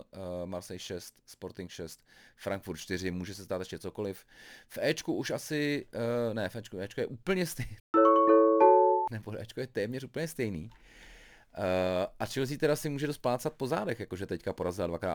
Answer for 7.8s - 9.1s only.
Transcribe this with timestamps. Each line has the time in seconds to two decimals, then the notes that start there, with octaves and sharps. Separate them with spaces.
7.94 E4 A4 C#5 E6
8.05 C#6
8.16 C#6
8.28 E4 A4 C#5
8.60 F#4 A4 C#5 A5